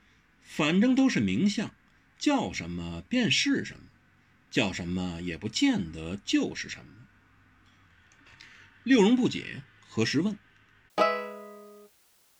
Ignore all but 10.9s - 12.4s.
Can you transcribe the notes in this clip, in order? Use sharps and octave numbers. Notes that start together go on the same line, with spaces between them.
G#3 B4 E5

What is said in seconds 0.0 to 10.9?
反正都是名相，叫什么便是什么。”叫什么也不见得就是什么。六荣不解，何时问？